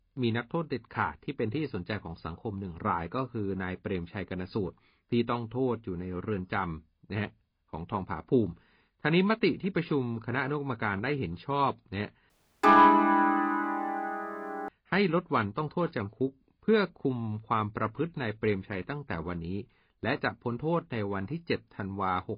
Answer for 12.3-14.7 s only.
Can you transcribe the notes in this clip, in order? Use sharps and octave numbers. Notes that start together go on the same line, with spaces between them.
G3 G#3 D4 E4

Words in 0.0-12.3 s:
มีนักโทษเด็ดขาดที่เป็นที่สนใจของสังคมหนึ่งรายก็คือนายเปรมชัยกนสูตรที่ต้องโทษอยู่ในเรือนจำนะฮะของทองผาภูมิท่านี้มติที่ประชุมคณะอนุกรรมการได้เห็นชอบเนี่ย